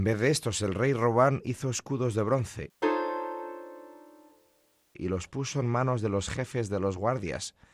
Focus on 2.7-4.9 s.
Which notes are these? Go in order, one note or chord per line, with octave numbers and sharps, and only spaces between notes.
D4 D#4 F4 A4 C5 C#5